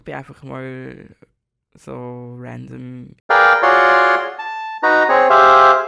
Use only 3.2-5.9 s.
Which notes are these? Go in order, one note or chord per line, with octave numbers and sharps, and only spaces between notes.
G#4 A#4 B4 D5 F5 G5
F4 F#4 G#4 C#5 D5 C6
A5
D#4 F#4 B4 A#5
C4 G#4 C#5
G4 G#4 C5 E5 F5